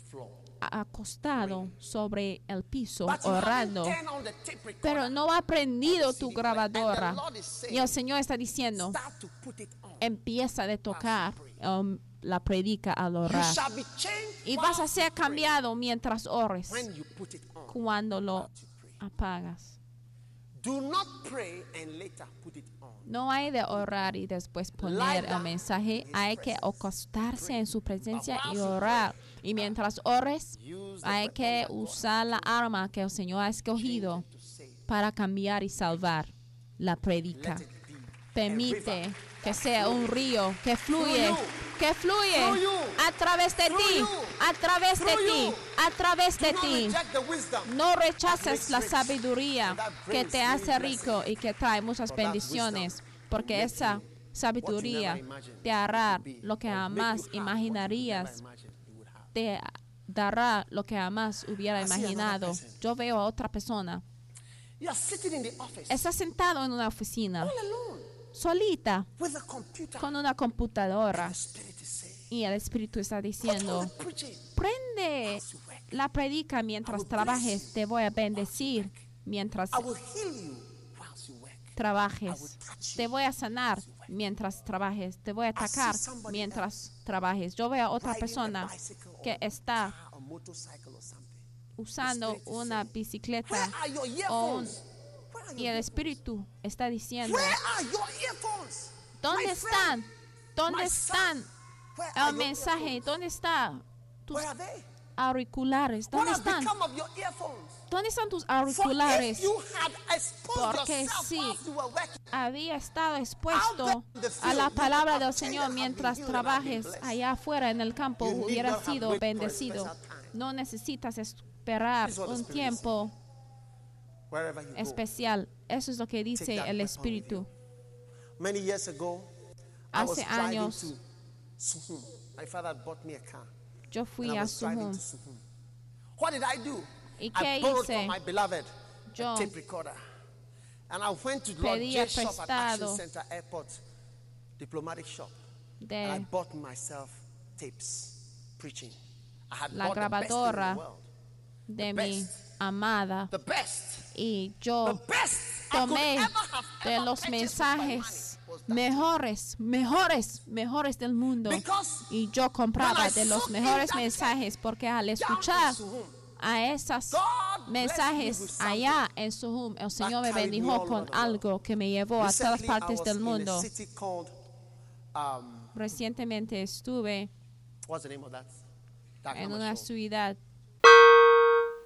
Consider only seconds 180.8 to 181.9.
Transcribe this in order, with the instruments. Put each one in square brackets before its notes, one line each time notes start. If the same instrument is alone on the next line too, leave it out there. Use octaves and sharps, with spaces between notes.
[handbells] A#4 C#6 D#6 G6